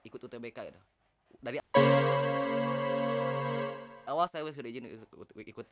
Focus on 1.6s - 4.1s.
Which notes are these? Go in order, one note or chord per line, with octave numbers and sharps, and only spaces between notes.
C#3 A#3 C5 C#5 B5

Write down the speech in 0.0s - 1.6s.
ikut UTBK gitu. Dari